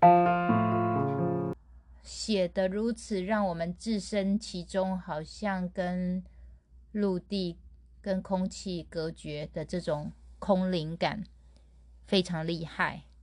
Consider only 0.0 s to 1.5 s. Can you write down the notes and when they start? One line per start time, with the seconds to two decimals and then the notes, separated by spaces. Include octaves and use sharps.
0.02 F3 F5 A5
0.26 F4
0.49 A2
0.72 F4
0.96 C#3
1.18 F3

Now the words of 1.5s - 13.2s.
写得如此，让我们置身其中，好像跟陆地、跟空气隔绝的这种空灵感，非常厉害。